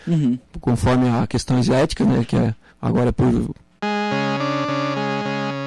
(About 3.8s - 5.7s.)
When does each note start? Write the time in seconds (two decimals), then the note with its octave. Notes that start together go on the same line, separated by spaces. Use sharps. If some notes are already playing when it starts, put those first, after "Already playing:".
3.83 G#3
4.11 C#3
4.40 D4
4.68 C#3
4.97 G#3
5.25 C#3